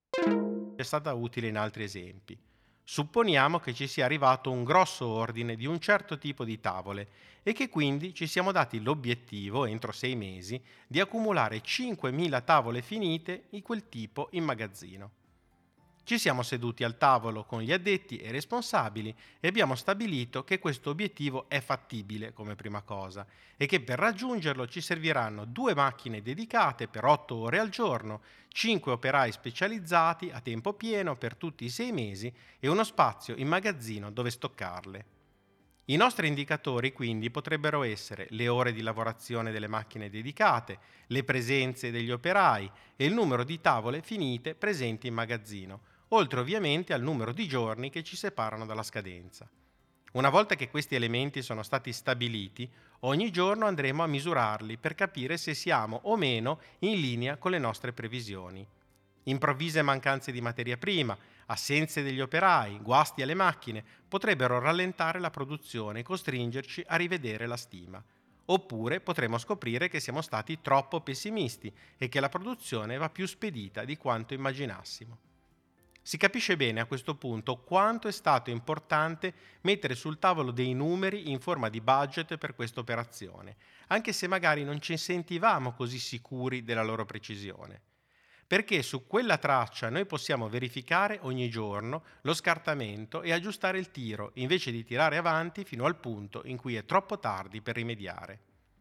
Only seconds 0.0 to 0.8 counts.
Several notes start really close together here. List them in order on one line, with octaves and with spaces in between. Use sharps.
C5 F4 E4 G#3 A#4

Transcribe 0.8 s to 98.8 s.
è stata utile in altri esempi. Supponiamo che ci sia arrivato un grosso ordine di un certo tipo di tavole e che quindi ci siamo dati l'obiettivo, entro sei mesi, di accumulare 5.000 tavole finite di quel tipo in magazzino. Ci siamo seduti al tavolo con gli addetti e responsabili e abbiamo stabilito che questo obiettivo è fattibile come prima cosa e che per raggiungerlo ci serviranno due macchine dedicate per 8 ore al giorno, 5 operai specializzati a tempo pieno per tutti i 6 mesi e uno spazio in magazzino dove stoccarle. I nostri indicatori quindi potrebbero essere le ore di lavorazione delle macchine dedicate, le presenze degli operai e il numero di tavole finite presenti in magazzino, oltre ovviamente al numero di giorni che ci separano dalla scadenza. Una volta che questi elementi sono stati stabiliti, ogni giorno andremo a misurarli per capire se siamo o meno in linea con le nostre previsioni. Improvvise mancanze di materia prima, assenze degli operai, guasti alle macchine potrebbero rallentare la produzione e costringerci a rivedere la stima. Oppure potremo scoprire che siamo stati troppo pessimisti e che la produzione va più spedita di quanto immaginassimo. Si capisce bene a questo punto quanto è stato importante mettere sul tavolo dei numeri in forma di budget per questa operazione, anche se magari non ci sentivamo così sicuri della loro precisione. Perché su quella traccia noi possiamo verificare ogni giorno lo scartamento e aggiustare il tiro, invece di tirare avanti fino al punto in cui è troppo tardi per rimediare.